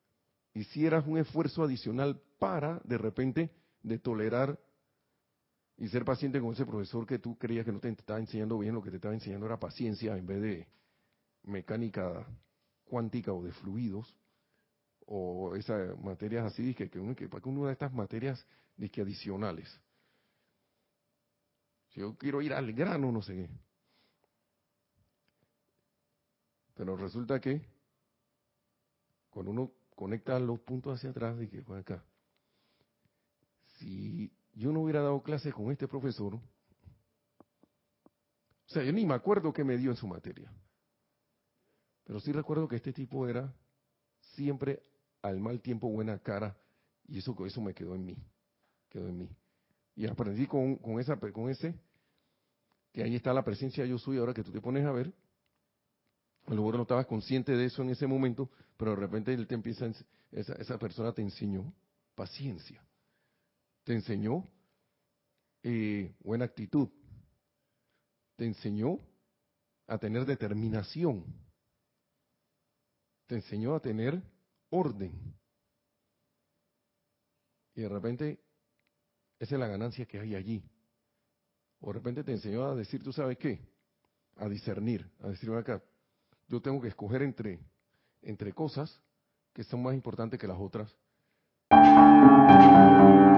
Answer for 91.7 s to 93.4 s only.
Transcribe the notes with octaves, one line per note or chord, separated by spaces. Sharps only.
D2 G5
D2
C#3
G2 G5
G2
G2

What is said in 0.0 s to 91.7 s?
hicieras un esfuerzo adicional para, de repente, de tolerar y ser paciente con ese profesor que tú creías que no te estaba enseñando bien, lo que te estaba enseñando era paciencia en vez de mecánica cuántica o de fluidos, o esas materias así, que, que, uno, que para una de estas materias que adicionales. Si yo quiero ir al grano, no sé qué. Pero resulta que cuando uno conecta los puntos hacia atrás, y que fue acá, si yo no hubiera dado clases con este profesor, o sea, yo ni me acuerdo qué me dio en su materia. Pero sí recuerdo que este tipo era siempre al mal tiempo buena cara y eso eso me quedó en mí, quedó en mí. Y aprendí con, con esa con ese que ahí está la presencia yo soy ahora que tú te pones a ver. A lo mejor no estabas consciente de eso en ese momento, pero de repente él te empieza, esa, esa persona te enseñó paciencia te enseñó eh, buena actitud, te enseñó a tener determinación, te enseñó a tener orden. Y de repente, esa es la ganancia que hay allí. O de repente te enseñó a decir, ¿tú sabes qué? A discernir, a decir, acá, yo tengo que escoger entre, entre cosas que son más importantes que las otras